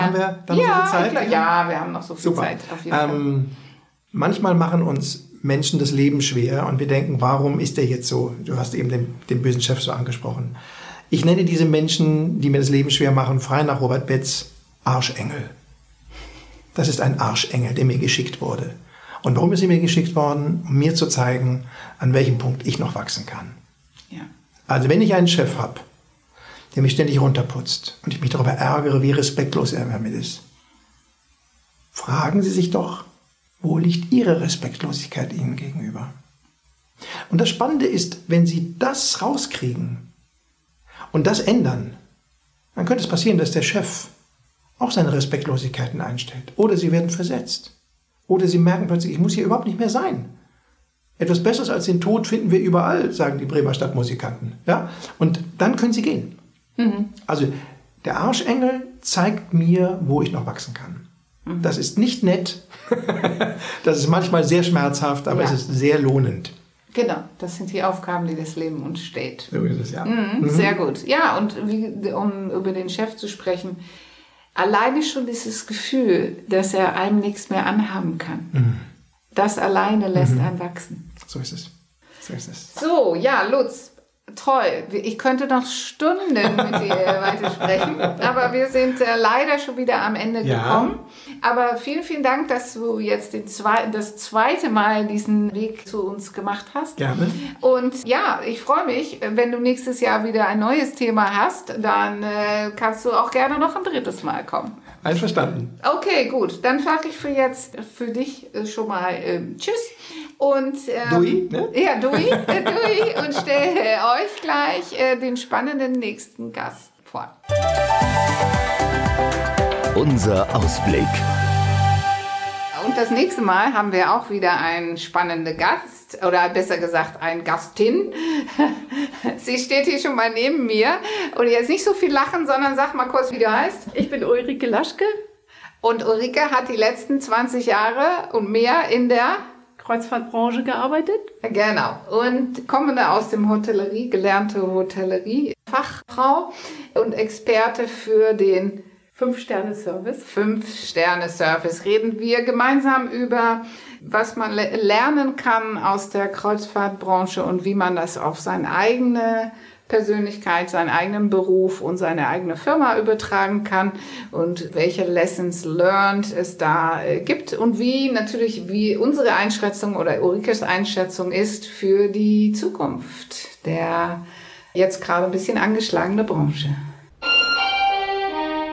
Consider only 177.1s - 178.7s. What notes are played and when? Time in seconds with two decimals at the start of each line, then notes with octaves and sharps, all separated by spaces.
177.24 F6
177.61 G5
177.94 G4
178.33 D#4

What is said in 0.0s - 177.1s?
haben wir dann ja, so viel Zeit? Glaub, ja, wir haben noch so viel Super. Zeit. Auf jeden ähm, manchmal machen uns Menschen das Leben schwer und wir denken, warum ist der jetzt so? Du hast eben den, den bösen Chef so angesprochen. Ich nenne diese Menschen, die mir das Leben schwer machen, frei nach Robert Betz, Arschengel. Das ist ein Arschengel, der mir geschickt wurde. Und warum ist er mir geschickt worden? Um mir zu zeigen, an welchem Punkt ich noch wachsen kann. Ja. Also wenn ich einen Chef habe, der mich ständig runterputzt und ich mich darüber ärgere, wie respektlos er damit ist, fragen Sie sich doch, wo liegt Ihre Respektlosigkeit Ihnen gegenüber? Und das Spannende ist, wenn Sie das rauskriegen, und das ändern, dann könnte es passieren, dass der Chef auch seine Respektlosigkeiten einstellt. Oder sie werden versetzt. Oder sie merken plötzlich, ich muss hier überhaupt nicht mehr sein. Etwas Besseres als den Tod finden wir überall, sagen die Bremer Stadtmusikanten. Ja? Und dann können sie gehen. Mhm. Also der Arschengel zeigt mir, wo ich noch wachsen kann. Mhm. Das ist nicht nett. das ist manchmal sehr schmerzhaft, aber ja. es ist sehr lohnend. Genau, das sind die Aufgaben, die das Leben uns stellt. So ist es, ja. Mhm, mhm. Sehr gut. Ja, und wie, um über den Chef zu sprechen, alleine schon dieses Gefühl, dass er einem nichts mehr anhaben kann. Mhm. Das alleine lässt mhm. einen wachsen. So ist es. So ist es. So, ja, Lutz, toll. Ich könnte noch Stunden mit dir weiter sprechen, aber wir sind äh, leider schon wieder am Ende ja. gekommen. Aber vielen, vielen Dank, dass du jetzt zwei, das zweite Mal diesen Weg zu uns gemacht hast. Gerne. Und ja, ich freue mich, wenn du nächstes Jahr wieder ein neues Thema hast, dann äh, kannst du auch gerne noch ein drittes Mal kommen. Einverstanden. Okay, gut. Dann sage ich für jetzt für dich äh, schon mal äh, Tschüss. Und, ähm, Dui, ne? Ja, Dui, äh, Dui und stelle euch gleich äh, den spannenden nächsten Gast vor. Unser Ausblick. Und das nächste Mal haben wir auch wieder einen spannenden Gast oder besser gesagt eine Gastin. Sie steht hier schon mal neben mir und jetzt nicht so viel lachen, sondern sag mal kurz, wie du heißt. Ich bin Ulrike Laschke. Und Ulrike hat die letzten 20 Jahre und mehr in der Kreuzfahrtbranche gearbeitet. Genau. Und kommende aus dem Hotellerie, gelernte Hotellerie, Fachfrau und Experte für den Fünf-Sterne-Service. Fünf-Sterne-Service. Reden wir gemeinsam über, was man lernen kann aus der Kreuzfahrtbranche und wie man das auf seine eigene Persönlichkeit, seinen eigenen Beruf und seine eigene Firma übertragen kann und welche Lessons learned es da äh, gibt und wie natürlich, wie unsere Einschätzung oder Ulrikes Einschätzung ist für die Zukunft der jetzt gerade ein bisschen angeschlagene Branche.